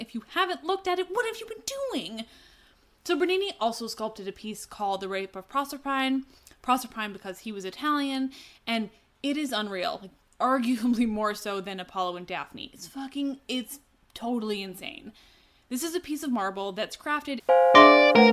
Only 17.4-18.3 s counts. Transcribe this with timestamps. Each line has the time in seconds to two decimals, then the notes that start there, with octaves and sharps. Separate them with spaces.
17.49 C5 F5 G#5
17.75 D4 G#4 D5 E5 C6 D6 A#6
18.15 A3 A#4 B4 F#5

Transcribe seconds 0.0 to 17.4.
If you haven't looked at it what have you been doing? So bernini also sculpted a piece called the rape of proserpine proserpine because he was italian and it is unreal like arguably more so than apollo and daphne. It's fucking it's totally insane. This is a piece of marble that's crafted